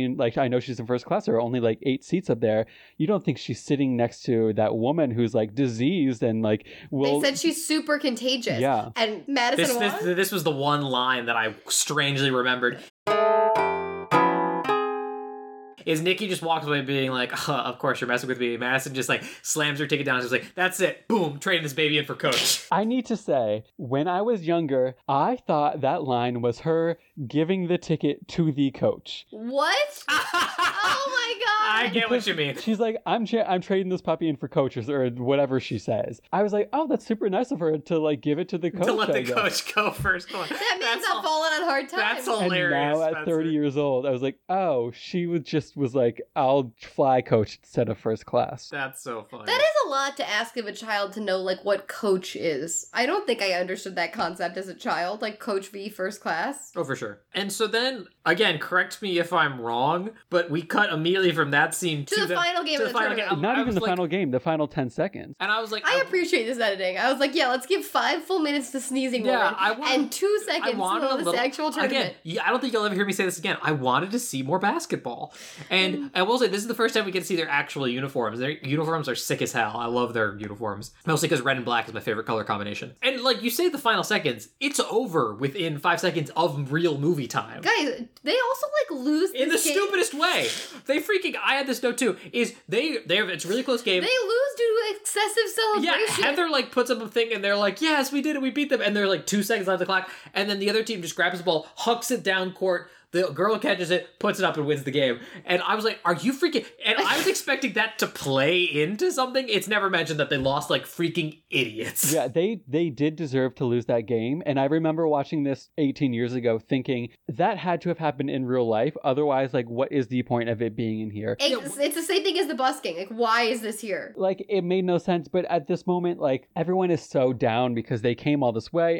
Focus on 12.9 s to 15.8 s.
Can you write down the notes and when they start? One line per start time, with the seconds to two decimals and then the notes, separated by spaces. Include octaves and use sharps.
13.07 G#3 A3
13.55 F2 G4
14.11 F3 F#3 B3 C#4 E4
14.64 C4 G#4